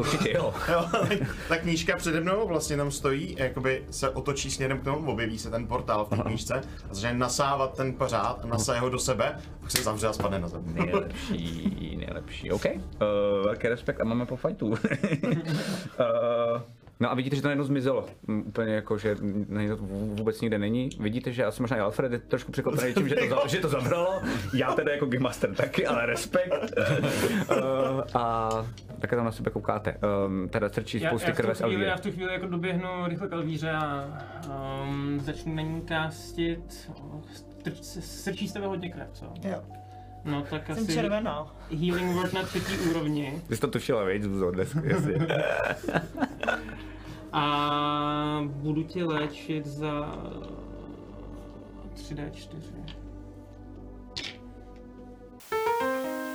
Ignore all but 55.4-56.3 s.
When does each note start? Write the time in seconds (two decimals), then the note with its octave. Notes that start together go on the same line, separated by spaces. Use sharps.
55.52 A4
55.66 A#4
55.80 C4 C5
56.04 D#4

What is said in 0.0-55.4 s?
Určitě jo. Jo, ta knížka přede mnou vlastně tam stojí, jakoby se otočí směrem k tomu, objeví se ten portál v té knížce a začne nasávat ten pořád a nasaje ho do sebe, pak se zavře a spadne na zem. Nejlepší, nejlepší. OK. Uh, velký respekt a máme po fajtu. uh, no a vidíte, že to najednou zmizelo. Úplně jako, že to vůbec nikde není. Vidíte, že asi možná i Alfred je trošku překvapený tím, že to, za, že to zabralo. Já teda jako Game Master taky, ale respekt. uh, a také tam na sebe koukáte. Um, teda trčí Já, spousty já, v krve tu z Elvíry. já v tu chvíli jako doběhnu rychle k Elvíře a um, začnu na ní kástit. Strč, strčí z tebe hodně krev, co? Jo. No tak Jsem asi červená. healing word na třetí úrovni. Ty jsi to tušila, víc vzor dnes, jasně. A budu tě léčit za 3D4.